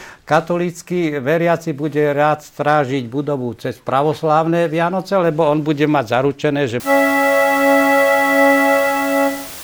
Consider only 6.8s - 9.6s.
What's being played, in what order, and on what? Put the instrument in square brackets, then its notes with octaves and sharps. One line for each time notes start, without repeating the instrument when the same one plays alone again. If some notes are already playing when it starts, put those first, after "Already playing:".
[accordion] C#4 E5